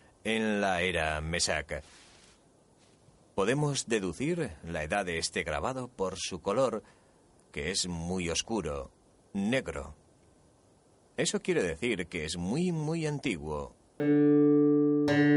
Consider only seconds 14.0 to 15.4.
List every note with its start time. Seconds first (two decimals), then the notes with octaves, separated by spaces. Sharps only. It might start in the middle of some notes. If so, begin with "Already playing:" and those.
Already playing: D3
15.08 D3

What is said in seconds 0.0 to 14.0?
en la era Mesac. Podemos deducir la edad de este grabado por su color, que es muy oscuro, negro. Eso quiere decir que es muy, muy antiguo,